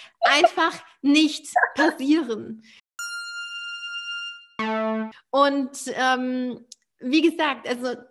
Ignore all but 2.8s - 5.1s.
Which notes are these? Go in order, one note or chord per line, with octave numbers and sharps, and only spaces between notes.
F6
A3